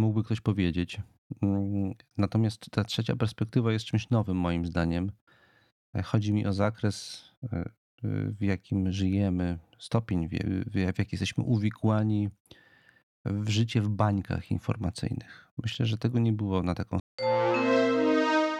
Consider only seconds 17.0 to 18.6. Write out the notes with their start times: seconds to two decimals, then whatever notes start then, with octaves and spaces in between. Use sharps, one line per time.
17.19 A#2 C5 A5
17.54 C4 A#4 C5 E5
17.92 D#4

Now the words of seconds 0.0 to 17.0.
mógłby ktoś powiedzieć, natomiast ta trzecia perspektywa jest czymś nowym, moim zdaniem. Chodzi mi o zakres, e, w jakim żyjemy, stopień, w jaki jesteśmy uwikłani w życie w bańkach informacyjnych. Myślę, że tego nie było na taką